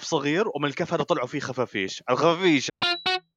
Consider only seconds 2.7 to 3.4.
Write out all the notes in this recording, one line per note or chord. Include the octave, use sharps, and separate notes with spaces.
F4
F#4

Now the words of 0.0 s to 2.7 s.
صغير ومن الكهف هذا طلعوا فيه خفافيش. الخفافيش